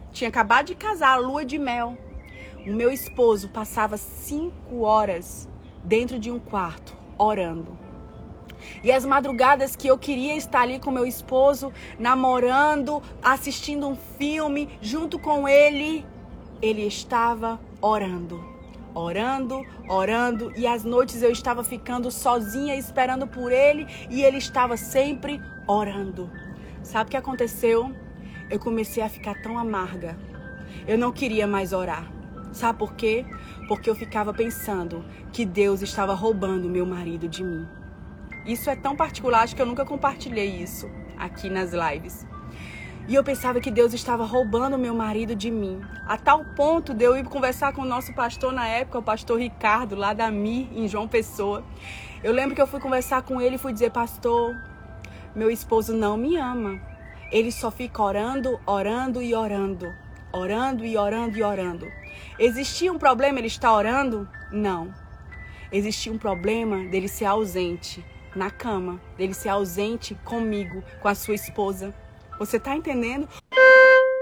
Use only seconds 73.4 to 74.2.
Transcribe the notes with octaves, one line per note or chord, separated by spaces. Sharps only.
C5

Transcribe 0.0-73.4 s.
Tinha acabado de casar, lua de mel. O meu esposo passava cinco horas dentro de um quarto orando. E as madrugadas que eu queria estar ali com meu esposo, namorando, assistindo um filme junto com ele, ele estava orando. Orando, orando, e às noites eu estava ficando sozinha esperando por ele e ele estava sempre orando. Sabe o que aconteceu? Eu comecei a ficar tão amarga. Eu não queria mais orar. Sabe por quê? Porque eu ficava pensando que Deus estava roubando meu marido de mim. Isso é tão particular, acho que eu nunca compartilhei isso aqui nas lives. E eu pensava que Deus estava roubando meu marido de mim. A tal ponto de eu ir conversar com o nosso pastor na época, o pastor Ricardo, lá da Mi, em João Pessoa. Eu lembro que eu fui conversar com ele e fui dizer: Pastor, meu esposo não me ama. Ele só fica orando, orando e orando orando e orando e orando. Existia um problema ele estar orando? Não. Existia um problema dele ser ausente na cama, dele ser ausente comigo, com a sua esposa. Você está entendendo?